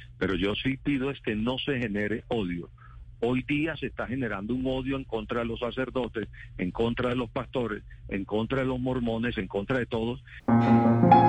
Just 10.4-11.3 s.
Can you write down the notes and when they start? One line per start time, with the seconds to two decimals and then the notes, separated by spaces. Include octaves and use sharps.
10.48 A#2
10.67 A#2
10.85 A#2
11.03 F3
11.12 G#5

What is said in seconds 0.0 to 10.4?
Pero yo sí pido es que no se genere odio. Hoy día se está generando un odio en contra de los sacerdotes, en contra de los pastores, en contra de los mormones, en contra de todos.